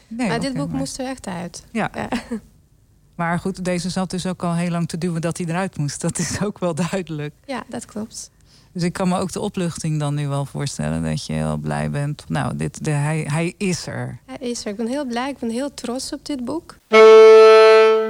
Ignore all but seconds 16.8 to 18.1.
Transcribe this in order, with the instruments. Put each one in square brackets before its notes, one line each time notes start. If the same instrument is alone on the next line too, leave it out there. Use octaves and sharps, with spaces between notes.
[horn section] A3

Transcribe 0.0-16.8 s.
Nee, maar dit boek maar- moest er echt uit. Ja. Ja. Maar goed, deze zat dus ook al heel lang te duwen dat hij eruit moest. Dat is ook wel duidelijk. Ja, dat klopt. Dus ik kan me ook de opluchting dan nu wel voorstellen. Dat je heel blij bent. Nou, dit, de, hij, hij is er. Hij is er. Ik ben heel blij, ik ben heel trots op dit boek.